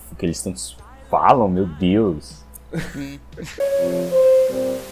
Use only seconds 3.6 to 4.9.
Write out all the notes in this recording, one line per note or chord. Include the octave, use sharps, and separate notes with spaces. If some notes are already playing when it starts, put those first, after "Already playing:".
Already playing: C#5
F2 C3 F3
C5
A#2 G3 C4 C5